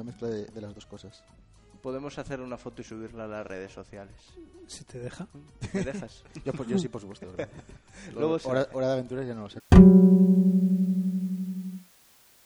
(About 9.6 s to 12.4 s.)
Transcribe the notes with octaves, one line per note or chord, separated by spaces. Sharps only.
F#3 G3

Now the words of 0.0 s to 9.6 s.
mezcla de, de las dos cosas. Podemos hacer una foto y subirla a las redes sociales. Si te deja. ¿Me dejas? Yo, pues, yo sí, por supuesto. Luego se- hora, hora de aventuras ya no lo sé.